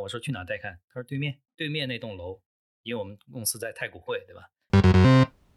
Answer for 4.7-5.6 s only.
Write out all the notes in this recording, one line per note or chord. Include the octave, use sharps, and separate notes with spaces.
G2
F#2
F#2
C3